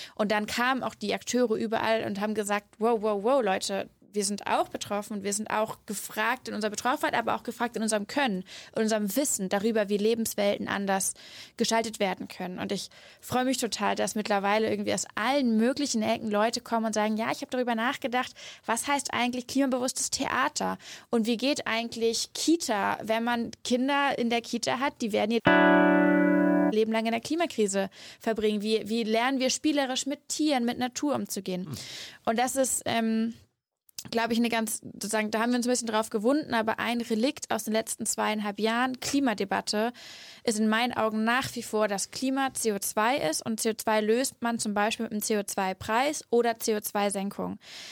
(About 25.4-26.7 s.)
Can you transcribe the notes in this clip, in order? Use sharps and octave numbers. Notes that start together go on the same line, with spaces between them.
F#3 D4 E4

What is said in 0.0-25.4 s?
Und dann kamen auch die Akteure überall und haben gesagt, wow, wow, wow, Leute, wir sind auch betroffen und wir sind auch gefragt in unserer Betroffenheit, aber auch gefragt in unserem Können, in unserem Wissen darüber, wie Lebenswelten anders gestaltet werden können. Und ich freue mich total, dass mittlerweile irgendwie aus allen möglichen Ecken Leute kommen und sagen, ja, ich habe darüber nachgedacht, was heißt eigentlich klimabewusstes Theater und wie geht eigentlich Kita, wenn man Kinder in der Kita hat, die werden ihr